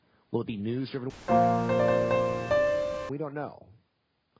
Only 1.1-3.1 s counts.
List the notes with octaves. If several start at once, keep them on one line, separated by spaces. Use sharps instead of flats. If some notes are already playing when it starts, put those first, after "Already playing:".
A#2 F3 A#3 C5
C5
D5
C5
C5
D5